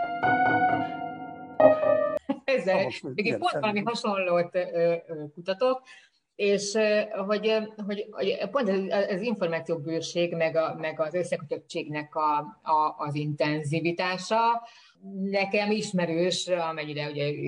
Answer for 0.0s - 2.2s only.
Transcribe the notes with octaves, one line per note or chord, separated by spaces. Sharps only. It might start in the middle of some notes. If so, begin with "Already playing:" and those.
Already playing: F5
F#5
F#5
F5
D#5
D5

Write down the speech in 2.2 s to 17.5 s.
ezzel. Még pont valami hasonlót kutatok, és hogy, hogy, hogy pont ez, az információbőrség, meg, a, meg az összekötöttségnek a, a, az intenzivitása, nekem ismerős, amennyire ugye